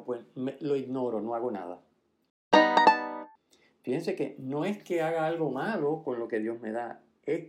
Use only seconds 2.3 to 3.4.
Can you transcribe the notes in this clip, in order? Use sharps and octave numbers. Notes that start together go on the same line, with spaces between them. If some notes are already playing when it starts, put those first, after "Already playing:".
G3 B3 D#4 A#5
A#5
A5